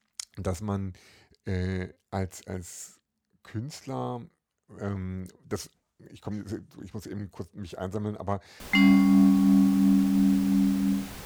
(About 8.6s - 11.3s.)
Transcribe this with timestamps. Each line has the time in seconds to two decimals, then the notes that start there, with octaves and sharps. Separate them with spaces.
8.73 G3 C#4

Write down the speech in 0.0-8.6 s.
dass man äh, als, als Künstler, ähm, das, ich, komm, ich muss eben kurz mich einsammeln, aber